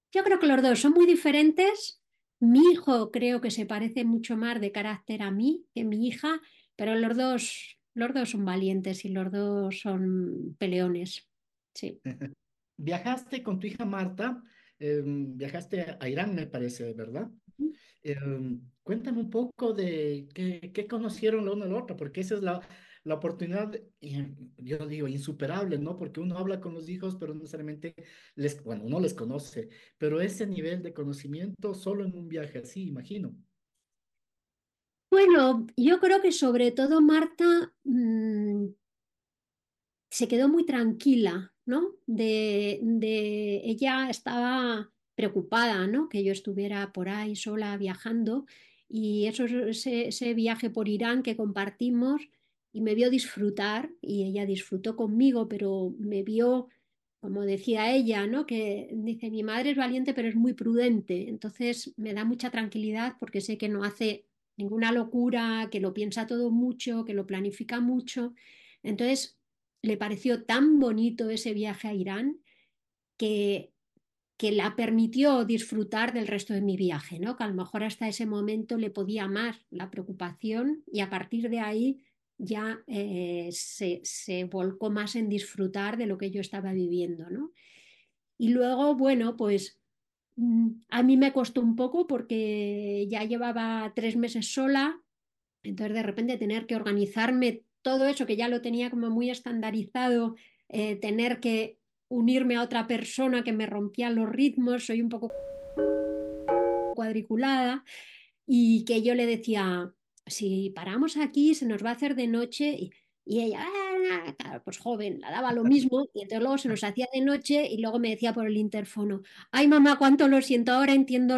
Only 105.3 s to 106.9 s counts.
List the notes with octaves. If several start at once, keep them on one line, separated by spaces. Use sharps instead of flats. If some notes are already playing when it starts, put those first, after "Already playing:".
Already playing: C#5
D#4 G#4 C#5
F4 A#4 C#5 G#5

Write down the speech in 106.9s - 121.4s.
cuadriculada, y que yo le decía, si paramos aquí, se nos va a hacer de noche. Y, y ella, "Ah", claro, pues joven, la daba lo mismo, y entonces luego se nos hacía de noche y luego me decía por el interfono, ay mamá, cuánto lo siento, ahora entiendo